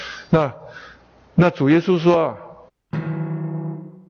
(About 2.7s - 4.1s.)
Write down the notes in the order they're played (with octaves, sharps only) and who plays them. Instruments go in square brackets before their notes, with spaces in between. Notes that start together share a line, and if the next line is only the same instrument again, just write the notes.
[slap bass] D#3 E3 F#3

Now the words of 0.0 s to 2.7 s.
那那主耶稣说啊，